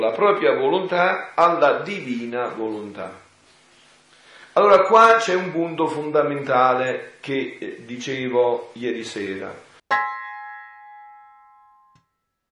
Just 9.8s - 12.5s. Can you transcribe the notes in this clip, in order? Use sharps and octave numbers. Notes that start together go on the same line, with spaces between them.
G#5 C6 E6 G#6 A#6 B6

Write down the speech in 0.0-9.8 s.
la propria volontà alla divina volontà. Allora qua c'è un punto fondamentale che eh, dicevo ieri sera.